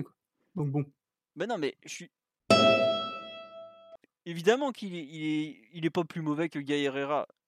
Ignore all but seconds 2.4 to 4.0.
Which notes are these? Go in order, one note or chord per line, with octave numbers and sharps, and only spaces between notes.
E5